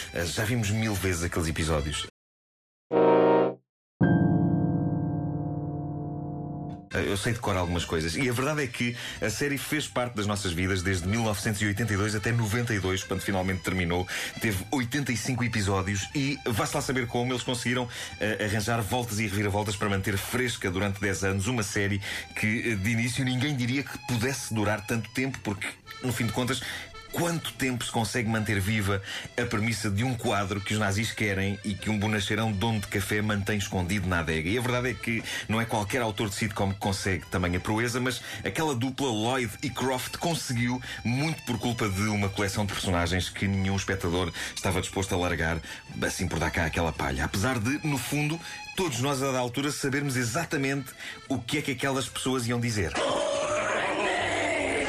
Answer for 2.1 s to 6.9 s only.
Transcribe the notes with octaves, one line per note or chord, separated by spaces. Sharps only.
C3 F#3 D#4 A#4
G1 F2 A2 E3 C#4 G6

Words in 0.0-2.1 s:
Eh, Já vimos mil vezes aqueles episódios.